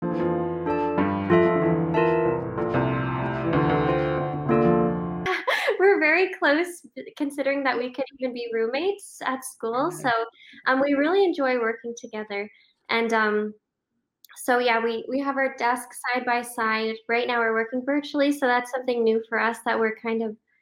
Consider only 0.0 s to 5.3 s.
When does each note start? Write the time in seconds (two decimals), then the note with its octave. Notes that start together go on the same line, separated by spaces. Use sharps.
0.02 F3 A#3 D4 A4 C5 F5
0.11 E3
0.20 F2 F3
0.66 D4 A4 D5 A5
0.98 G2 G3
1.30 F2 F3 F4 A4 E5
1.45 F2 F3
1.56 D3
1.61 E2 E3
1.94 F4 A#4 E5 A5
2.25 C2 C3
2.42 A2
2.58 A#1 A#2 A#3 F4 A4
2.74 C2 C3
3.22 A3 E4 G4
3.44 E3
3.53 D2 D3
3.63 E3
3.69 D2 D3
3.85 F4 C5 G5
4.17 D2 D3
4.33 D2 D3
4.45 C3
4.49 D2 D3 A#3 F4 A4 D5
4.65 F2 F3